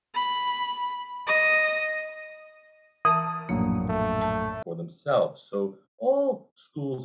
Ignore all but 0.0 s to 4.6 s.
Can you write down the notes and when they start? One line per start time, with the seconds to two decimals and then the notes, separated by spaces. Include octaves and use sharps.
0.14 B5
1.27 D#5
3.05 E3 A#4 A5 D#6
3.49 A#1 F#2 A2 A#3
3.89 A3
4.21 A5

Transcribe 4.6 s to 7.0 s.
for themselves. So, all schools